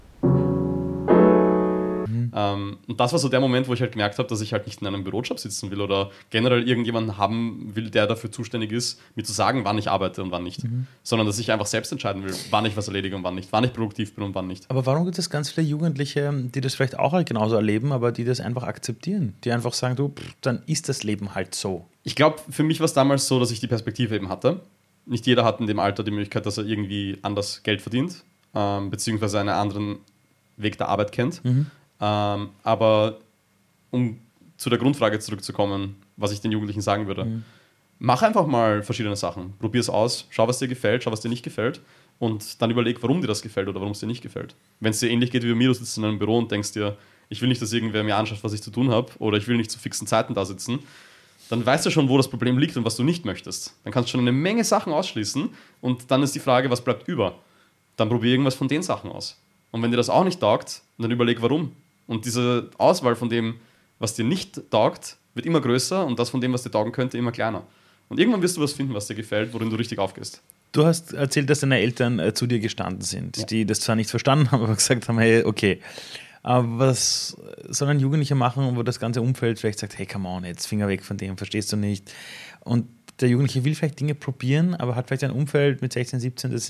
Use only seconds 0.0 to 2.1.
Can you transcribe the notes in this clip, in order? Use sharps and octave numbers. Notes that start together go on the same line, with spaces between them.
E2 C#3 F#3 C#4
F#3 A3 D#4 G#4 B4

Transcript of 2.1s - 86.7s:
Ähm, und das war so der Moment, wo ich halt gemerkt habe, dass ich halt nicht in einem Bürojob sitzen will oder generell irgendjemanden haben will, der dafür zuständig ist, mir zu sagen, wann ich arbeite und wann nicht. Sondern dass ich einfach selbst entscheiden will, wann ich was erledige und wann nicht, wann ich produktiv bin und wann nicht. Aber warum gibt es ganz viele Jugendliche, die das vielleicht auch halt genauso erleben, aber die das einfach akzeptieren? Die einfach sagen, du, pff, dann ist das Leben halt so. Ich glaube, für mich war es damals so, dass ich die Perspektive eben hatte. Nicht jeder hat in dem Alter die Möglichkeit, dass er irgendwie anders Geld verdient, ähm, beziehungsweise einen anderen Weg der Arbeit kennt. Ähm, aber um zu der Grundfrage zurückzukommen, was ich den Jugendlichen sagen würde, mach einfach mal verschiedene Sachen. Probier es aus, schau, was dir gefällt, schau, was dir nicht gefällt und dann überleg, warum dir das gefällt oder warum es dir nicht gefällt. Wenn es dir ähnlich geht wie mir, du sitzt in einem Büro und denkst dir, ich will nicht, dass irgendwer mir anschaut, was ich zu tun habe oder ich will nicht zu fixen Zeiten da sitzen, dann weißt du schon, wo das Problem liegt und was du nicht möchtest. Dann kannst du schon eine Menge Sachen ausschließen und dann ist die Frage, was bleibt über? Dann probier irgendwas von den Sachen aus. Und wenn dir das auch nicht taugt, dann überleg, warum. Und diese Auswahl von dem, was dir nicht taugt, wird immer größer und das von dem, was dir taugen könnte, immer kleiner. Und irgendwann wirst du was finden, was dir gefällt, worin du richtig aufgehst. Du hast erzählt, dass deine Eltern äh, zu dir gestanden sind, die das zwar nicht verstanden haben, aber gesagt haben, hey, okay. Aber was soll ein Jugendlicher machen, wo das ganze Umfeld vielleicht sagt, hey, come on, jetzt Finger weg von dem, verstehst du nicht? Und der Jugendliche will vielleicht Dinge probieren, aber hat vielleicht ein Umfeld mit 16, 17, das